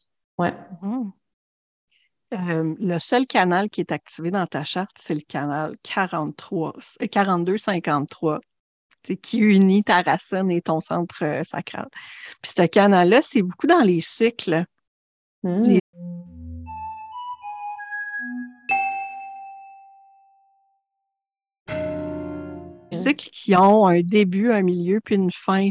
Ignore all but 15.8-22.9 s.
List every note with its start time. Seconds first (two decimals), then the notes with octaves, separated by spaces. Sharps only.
15.95 F3
16.27 E2
16.67 A5
17.12 B5
17.43 G#5
17.79 G#6
18.21 B3
18.69 G5 E7
21.68 F2 A#2 C#3 F#3 D4 F4 D#5 E6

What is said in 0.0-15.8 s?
Ouais. Mm-hmm. Euh, le seul canal qui est activé dans ta charte, c'est le canal 43, 42-53. qui unit ta racine et ton centre euh, sacral. Puis ce canal-là, c'est beaucoup dans les cycles. Les hmm.